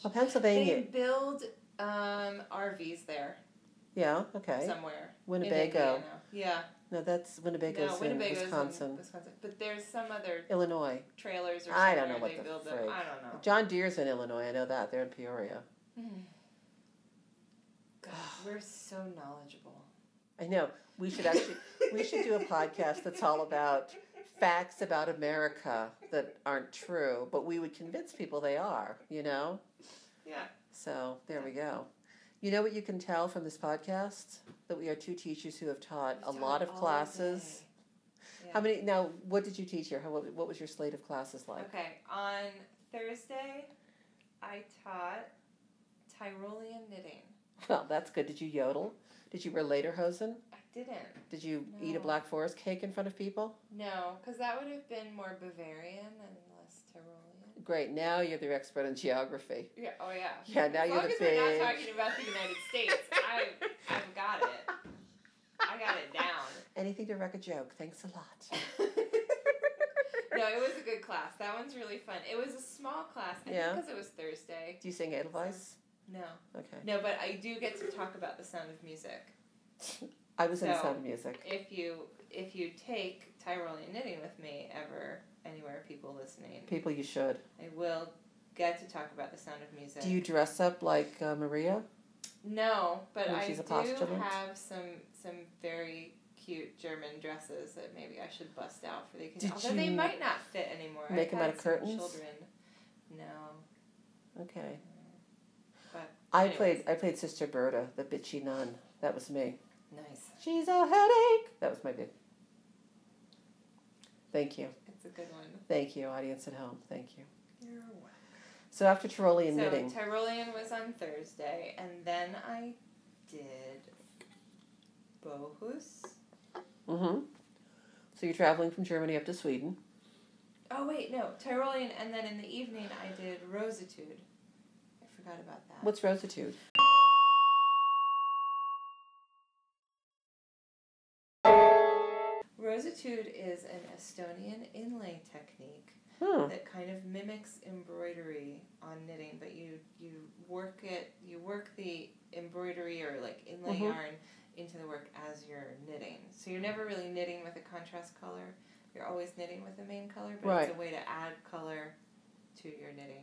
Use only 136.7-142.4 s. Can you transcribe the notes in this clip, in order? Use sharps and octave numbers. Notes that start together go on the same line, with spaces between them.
C#6 F7
G#4 A4 C#5 D#5 E5 A5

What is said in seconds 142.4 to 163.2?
Roositud is an Estonian inlay technique Hmm. that kind of mimics embroidery on knitting, but you you work it you work the embroidery or like inlay Mhm. yarn into the work as you're knitting. So you're never really knitting with a contrast color. You're always knitting with the main color, but Right. it's a way to add color to your knitting.